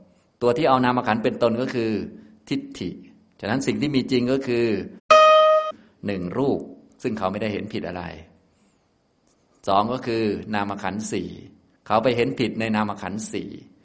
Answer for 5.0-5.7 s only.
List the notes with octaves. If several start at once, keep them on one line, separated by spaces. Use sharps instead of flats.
D#5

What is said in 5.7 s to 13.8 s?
หนึ่งรูปซึ่งเขาไม่ได้เห็นผิดอะไรสองก็คือนามขันสี่เขาไปเห็นผิดในนามขันสี่